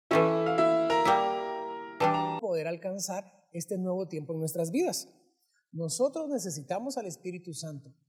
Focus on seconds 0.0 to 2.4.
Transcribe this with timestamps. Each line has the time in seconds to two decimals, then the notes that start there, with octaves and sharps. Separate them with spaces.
0.11 E3 A3 C#4 E4 E5
0.46 F5
0.58 E4 E5
0.90 A#4 A#5
1.05 G3 A#3 E4
2.00 E3 G3 D4 A5
2.14 A#5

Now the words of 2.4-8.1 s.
poder alcanzar este nuevo tiempo en nuestras vidas. Nosotros necesitamos al Espíritu Santo.